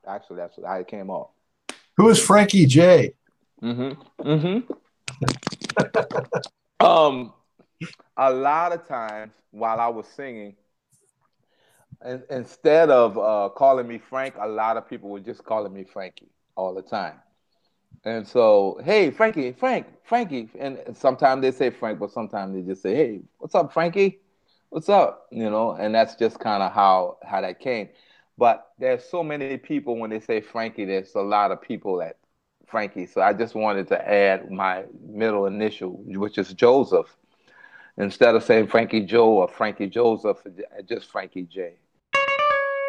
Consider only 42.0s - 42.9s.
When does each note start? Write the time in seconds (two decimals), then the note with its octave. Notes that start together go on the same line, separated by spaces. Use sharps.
42.15 C#5
42.28 C#5
42.39 D5
42.50 C#5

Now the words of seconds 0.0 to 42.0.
Actually, that's how it came off. Who is Frankie J? Mm-hmm. Mm-hmm. um, a lot of times while I was singing and instead of uh, calling me Frank, a lot of people were just calling me Frankie all the time. And so, hey, Frankie, Frank, Frankie. And sometimes they say Frank, but sometimes they just say, hey, what's up, Frankie? What's up? You know, and that's just kind of how how that came. But there's so many people when they say Frankie, there's a lot of people that Frankie. So I just wanted to add my middle initial, which is Joseph, instead of saying Frankie Joe or Frankie Joseph, just Frankie J.